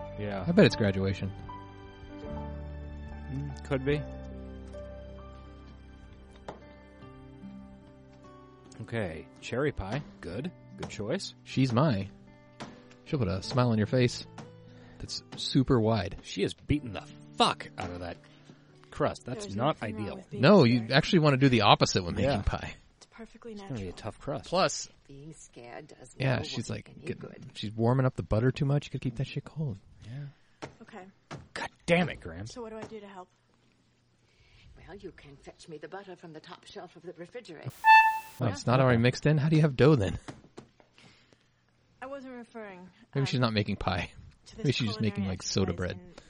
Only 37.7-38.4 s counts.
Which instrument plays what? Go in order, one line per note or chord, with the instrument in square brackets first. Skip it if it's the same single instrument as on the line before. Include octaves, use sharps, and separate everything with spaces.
[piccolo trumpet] A5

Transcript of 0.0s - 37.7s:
Yeah. I bet it's graduation. Mm, Could be. Okay, cherry pie. Good. Good choice. She's my. She'll put a smile on your face that's super wide. She has beaten the fuck out of that crust. That's There's not nothing wrong ideal. with being No, you actually want to do the opposite when Yeah. making pie. It's perfectly It's natural. gonna be a tough crust. Plus, Being scared does yeah, no she's one like, any get- good. she's warming up the butter too much. You gotta keep that shit cold. Yeah. Okay. God damn it, Grams. So what do I do to help? Well, you can fetch me the butter from the top shelf of the refrigerator.